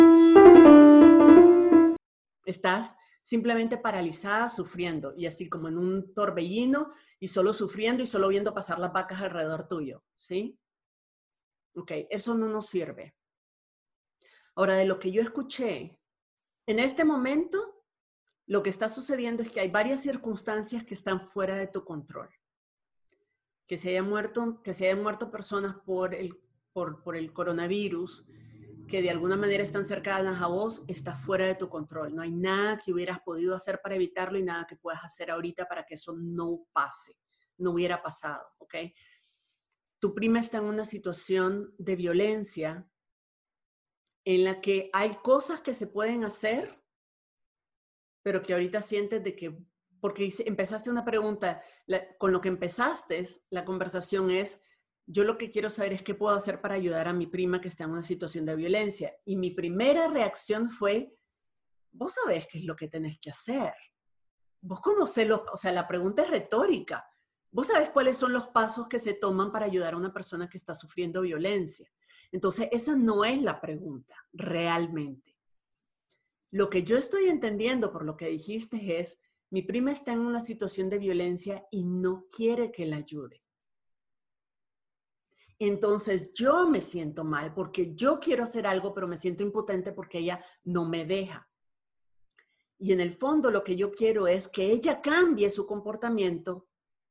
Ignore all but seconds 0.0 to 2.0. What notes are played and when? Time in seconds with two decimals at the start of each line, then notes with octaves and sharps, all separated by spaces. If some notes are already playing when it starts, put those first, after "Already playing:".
Already playing: E4
0.35 G4
0.45 F4
0.55 E4
0.65 D4
1.01 E4
1.20 D4
1.28 E4
1.36 F4
1.72 E4